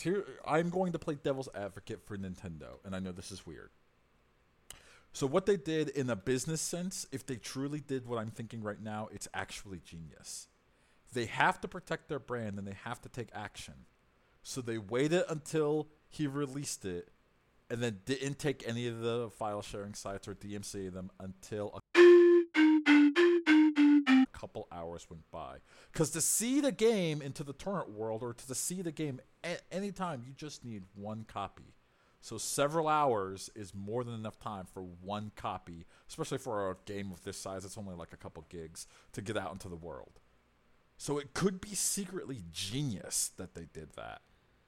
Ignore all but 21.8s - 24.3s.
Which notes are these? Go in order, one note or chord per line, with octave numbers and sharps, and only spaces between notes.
F4
D#4
D4
F4
D#4
D4
C4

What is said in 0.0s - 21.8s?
Here I'm going to play devil's advocate for Nintendo, and I know this is weird. So what they did in a business sense, if they truly did what I'm thinking right now, it's actually genius. They have to protect their brand and they have to take action. So they waited until he released it and then didn't take any of the file sharing sites or DMCA them until a